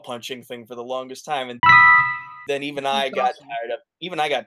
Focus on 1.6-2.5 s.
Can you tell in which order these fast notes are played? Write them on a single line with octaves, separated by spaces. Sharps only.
B5 E6 B6 D#6